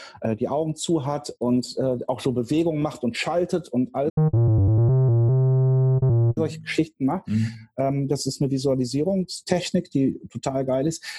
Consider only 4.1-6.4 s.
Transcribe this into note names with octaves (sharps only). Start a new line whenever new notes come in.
D#3
A2
A#2
A2
G2
A2
A#2
C3
A#2
C3
C3
A#2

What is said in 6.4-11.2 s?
solche mhm. Geschichten macht. Mhm. Ähm, das ist eine Visualisierungstechnik, die total geil ist.